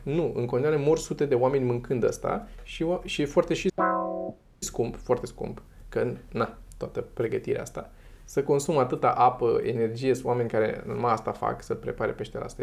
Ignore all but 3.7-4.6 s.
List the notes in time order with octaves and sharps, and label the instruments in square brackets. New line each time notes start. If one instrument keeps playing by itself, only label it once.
[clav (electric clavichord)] F#3 E4 F#4 C5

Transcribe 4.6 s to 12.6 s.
scump, foarte scump, că, na, toată pregătirea asta. Să consumă atâta apă, energie, sunt oameni care numai asta fac, să prepare peștele asta,